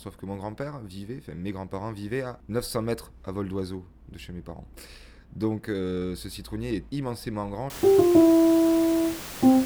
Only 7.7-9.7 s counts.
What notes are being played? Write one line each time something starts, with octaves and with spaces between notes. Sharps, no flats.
G4
F4
E4
C4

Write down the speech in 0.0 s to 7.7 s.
Sauf que mon grand-père vivait, enfin mes grands-parents vivaient à 900 mètres à vol d'oiseau de chez mes parents. Donc euh, ce citronnier est immensément grand.